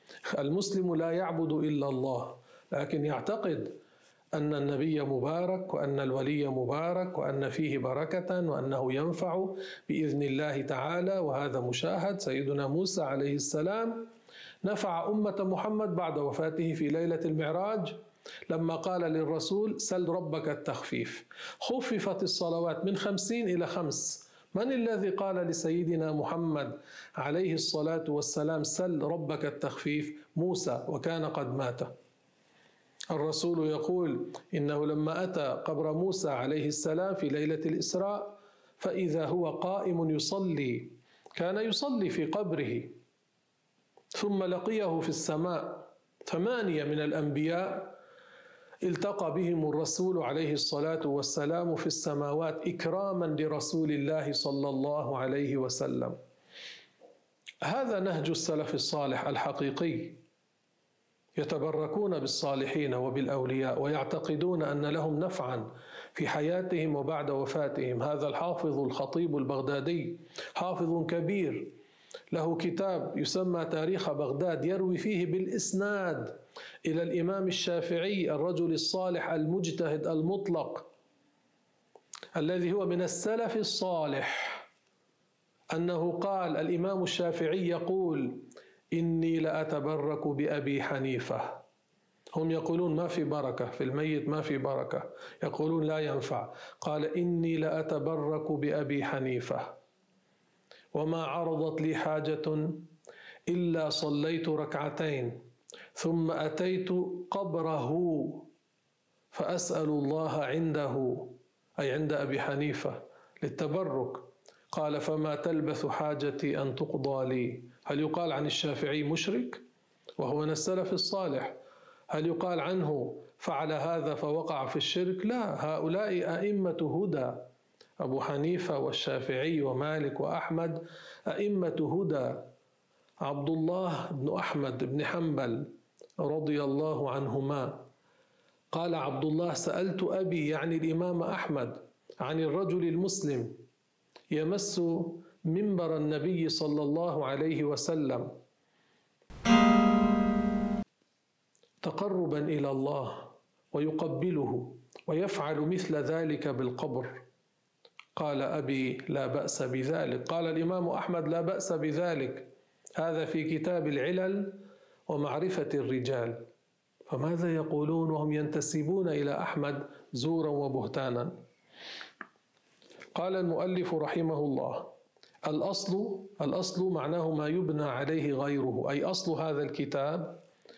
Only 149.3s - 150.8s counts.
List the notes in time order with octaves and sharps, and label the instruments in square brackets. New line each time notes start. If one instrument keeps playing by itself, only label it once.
[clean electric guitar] G3 G#3 [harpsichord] A#3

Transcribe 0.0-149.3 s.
المسلم لا يعبد إلا الله لكن يعتقد أن النبي مبارك وأن الولي مبارك وأن فيه بركة وأنه ينفع بإذن الله تعالى وهذا مشاهد سيدنا موسى عليه السلام نفع أمة محمد بعد وفاته في ليلة المعراج لما قال للرسول سل ربك التخفيف خففت الصلوات من خمسين إلى خمس. من الذي قال لسيدنا محمد عليه الصلاة والسلام سل ربك التخفيف موسى وكان قد مات. الرسول يقول إنه لما أتى قبر موسى عليه السلام في ليلة الإسراء فإذا هو قائم يصلي كان يصلي في قبره ثم لقيه في السماء ثمانية من الأنبياء التقى بهم الرسول عليه الصلاة والسلام في السماوات إكراما لرسول الله صلى الله عليه وسلم. هذا نهج السلف الصالح الحقيقي. يتبركون بالصالحين وبالأولياء ويعتقدون أن لهم نفعا في حياتهم وبعد وفاتهم. هذا الحافظ الخطيب البغدادي حافظ كبير له كتاب يسمى تاريخ بغداد يروي فيه بالإسناد إلى الإمام الشافعي الرجل الصالح المجتهد المطلق الذي هو من السلف الصالح أنه قال الإمام الشافعي يقول إني لأتبرك بأبي حنيفة. هم يقولون ما في بركة في الميت ما في بركة. يقولون لا ينفع. قال إني لأتبرك بأبي حنيفة. وما عرضت لي حاجة إلا صليت ركعتين ثم أتيت قبره فأسأل الله عنده أي عند أبي حنيفة للتبرك. قال فما تلبث حاجتي أن تقضى لي. هل يقال عن الشافعي مشرك؟ وهو من السلف الصالح. هل يقال عنه فعل هذا فوقع في الشرك؟ لا. هؤلاء أئمة هدى. أبو حنيفة والشافعي ومالك وأحمد أئمة هدى. عبد الله بن أحمد بن حنبل رضي الله عنهما. قال عبد الله سألت أبي يعني الإمام أحمد عن الرجل المسلم يمس منبر النبي صلى الله عليه وسلم